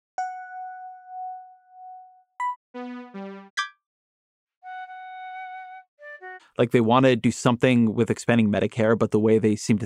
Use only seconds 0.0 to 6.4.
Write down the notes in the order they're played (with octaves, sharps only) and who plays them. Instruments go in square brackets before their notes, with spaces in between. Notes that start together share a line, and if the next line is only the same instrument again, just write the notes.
[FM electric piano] F#5
B5
[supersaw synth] B3
G3
[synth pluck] D6 G6 G#6 B6
[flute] F#5
F#5
D5
F#4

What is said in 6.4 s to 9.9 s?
like they want to do something with expanding Medicare, but the way they seem to